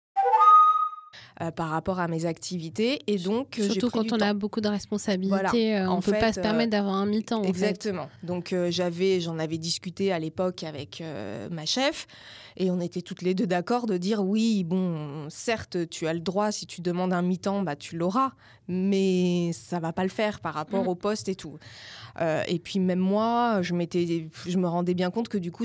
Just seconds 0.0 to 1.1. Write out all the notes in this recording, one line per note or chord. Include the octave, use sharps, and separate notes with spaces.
G5
B4
A5
D#6